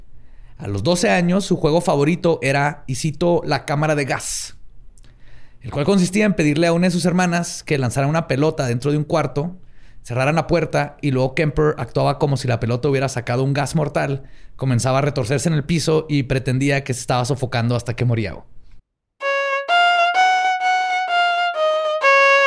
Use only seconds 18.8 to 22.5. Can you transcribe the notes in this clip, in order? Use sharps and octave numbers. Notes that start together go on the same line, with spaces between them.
C#5
F5
F#5
F#5
F5
D#5
C#5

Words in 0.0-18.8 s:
A los 12 años, su juego favorito era, y cito, la cámara de gas, el cual consistía en pedirle a una de sus hermanas que lanzara una pelota dentro de un cuarto, cerraran la puerta y luego Kemper actuaba como si la pelota hubiera sacado un gas mortal, comenzaba a retorcerse en el piso y pretendía que se estaba sofocando hasta que moría.